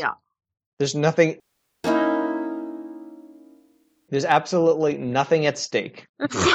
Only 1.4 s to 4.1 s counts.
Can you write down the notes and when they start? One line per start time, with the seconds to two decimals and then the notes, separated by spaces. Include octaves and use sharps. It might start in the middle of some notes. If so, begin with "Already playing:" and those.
1.84 A#3 C#4 D#4 E4